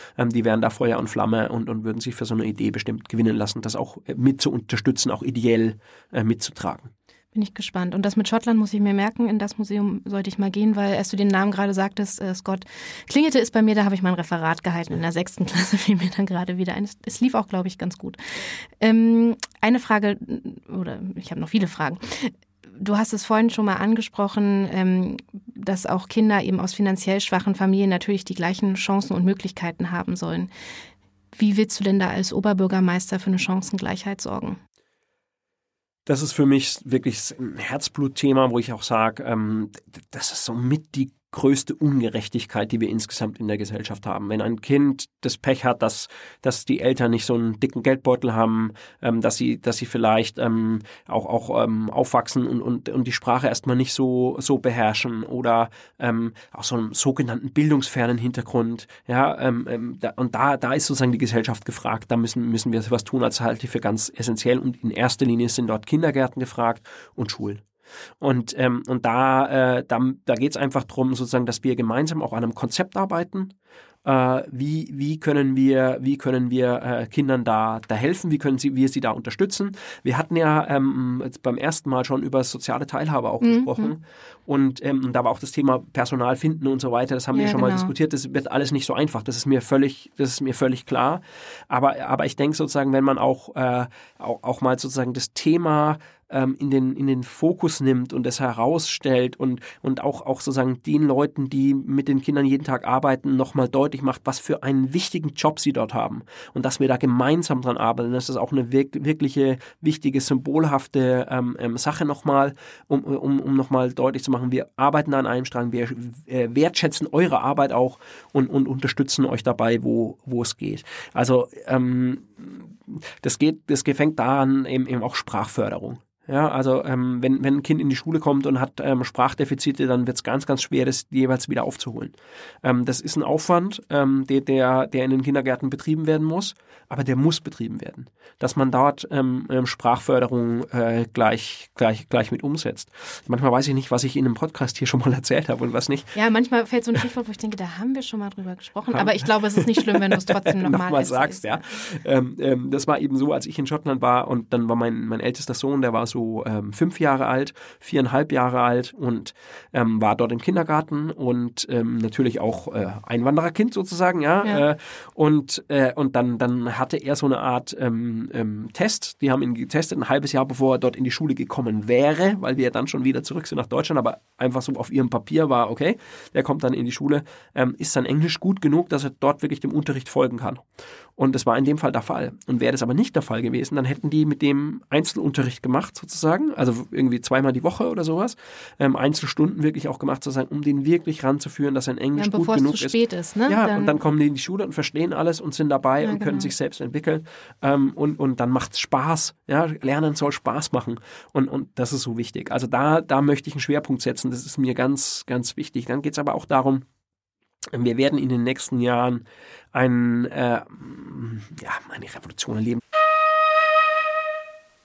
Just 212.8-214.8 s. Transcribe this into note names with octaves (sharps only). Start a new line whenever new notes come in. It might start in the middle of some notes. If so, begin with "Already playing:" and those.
D#5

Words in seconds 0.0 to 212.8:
ähm, die wären da Feuer und Flamme und, und würden sich für so eine Idee bestimmt gewinnen lassen, das auch äh, mit zu unterstützen, auch ideell äh, mitzutragen. Bin ich gespannt. Und das mit Schottland muss ich mir merken. In das Museum sollte ich mal gehen, weil als du den Namen gerade sagtest, äh, Scott, klingelte es bei mir, da habe ich mein Referat gehalten. In der sechsten Klasse fiel mir dann gerade wieder ein. Es, es lief auch, glaube ich, ganz gut. Ähm, eine Frage, oder ich habe noch viele Fragen. Du hast es vorhin schon mal angesprochen, ähm, dass auch Kinder eben aus finanziell schwachen Familien natürlich die gleichen Chancen und Möglichkeiten haben sollen. Wie willst du denn da als Oberbürgermeister für eine Chancengleichheit sorgen? das ist für mich wirklich ein Herzblutthema, wo ich auch sage, ähm, das ist somit die größte Ungerechtigkeit, die wir insgesamt in der Gesellschaft haben. Wenn ein Kind das Pech hat, dass, dass die Eltern nicht so einen dicken Geldbeutel haben, ähm, dass sie, dass sie vielleicht ähm, auch, auch ähm, aufwachsen und, und, und die Sprache erstmal nicht so, so beherrschen oder ähm, auch so einen sogenannten bildungsfernen Hintergrund. Ja, ähm, ähm, da, und da, da ist sozusagen die Gesellschaft gefragt, da müssen, müssen wir was tun, als halte ich für ganz essentiell. Und in erster Linie sind dort Kindergärten gefragt und Schulen. Und, ähm, und da, äh, da, da geht es einfach darum, sozusagen, dass wir gemeinsam auch an einem Konzept arbeiten. Äh, wie, wie können wir, wie können wir äh, Kindern da, da helfen? Wie können sie, wir sie da unterstützen? Wir hatten ja ähm, beim ersten Mal schon über soziale Teilhabe auch mhm. gesprochen. Und ähm, da war auch das Thema Personal finden und so weiter. Das haben ja, wir schon genau. mal diskutiert. Das wird alles nicht so einfach. Das ist mir völlig, das ist mir völlig klar. Aber, aber ich denke sozusagen, wenn man auch, äh, auch, auch mal sozusagen das Thema ähm, in, den, in den Fokus nimmt und es herausstellt und, und auch, auch sozusagen den Leuten, die mit den Kindern jeden Tag arbeiten, nochmal deutlich macht, was für einen wichtigen Job sie dort haben. Und dass wir da gemeinsam dran arbeiten. Das ist auch eine wirkliche, wichtige, symbolhafte ähm, ähm, Sache nochmal, um, um, um nochmal deutlich zu machen, wir arbeiten an einem Strang, wir äh, wertschätzen eure Arbeit auch und, und unterstützen euch dabei, wo, wo es geht. Also ähm, das geht, das fängt daran eben, eben auch Sprachförderung. Ja, also ähm, wenn, wenn ein Kind in die Schule kommt und hat ähm, Sprachdefizite, dann wird es ganz, ganz schwer, das jeweils wieder aufzuholen. Ähm, das ist ein Aufwand, ähm, der, der, der in den Kindergärten betrieben werden muss, aber der muss betrieben werden. Dass man dort ähm, ähm, Sprachförderung äh, gleich, gleich, gleich mit umsetzt. Manchmal weiß ich nicht, was ich in einem Podcast hier schon mal erzählt habe und was nicht. Ja, manchmal fällt so ein Stichwort, wo ich denke, da haben wir schon mal drüber gesprochen, aber ich glaube, es ist nicht schlimm, wenn du es trotzdem nochmal noch sagst. Ja. Ähm, ähm, das war eben so, als ich in Schottland war und dann war mein, mein ältester Sohn, der war so so ähm, fünf Jahre alt, viereinhalb Jahre alt und ähm, war dort im Kindergarten und ähm, natürlich auch äh, Einwandererkind sozusagen, ja. ja. Äh, und äh, und dann dann hatte er so eine Art ähm, ähm, Test. Die haben ihn getestet ein halbes Jahr bevor er dort in die Schule gekommen wäre, weil wir dann schon wieder zurück sind nach Deutschland, aber einfach so auf ihrem Papier war okay. Der kommt dann in die Schule, ähm, ist sein Englisch gut genug, dass er dort wirklich dem Unterricht folgen kann. Und das war in dem Fall der Fall. Und wäre das aber nicht der Fall gewesen, dann hätten die mit dem Einzelunterricht gemacht, sozusagen, also irgendwie zweimal die Woche oder sowas, ähm, Einzelstunden wirklich auch gemacht, sozusagen, um den wirklich ranzuführen, dass sein Englisch ja, gut genug es zu spät ist. Ne? Ja, dann und dann kommen die in die Schule und verstehen alles und sind dabei ja, und können genau. sich selbst entwickeln. Ähm, und, und dann macht's Spaß. Ja, Lernen soll Spaß machen. Und, und das ist so wichtig. Also da, da möchte ich einen Schwerpunkt setzen. Das ist mir ganz, ganz wichtig. Dann geht's aber auch darum, wir werden in den nächsten Jahren ein, äh, ja, eine Revolution erleben.